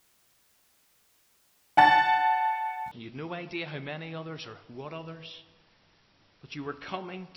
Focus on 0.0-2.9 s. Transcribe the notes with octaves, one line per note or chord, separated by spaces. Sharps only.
F#5 A5 A6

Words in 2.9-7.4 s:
and you had no idea how many others or what others, but you were coming